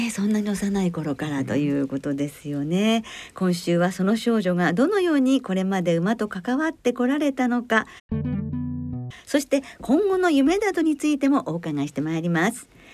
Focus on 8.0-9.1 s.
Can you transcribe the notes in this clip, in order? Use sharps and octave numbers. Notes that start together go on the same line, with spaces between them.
F2 D3 A3
B3
G3
A3
B3
B2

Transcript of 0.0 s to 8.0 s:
えー、そんなに幼い頃からということですよね。今週はその少女がどのようにこれまで馬と関わってこられたのか、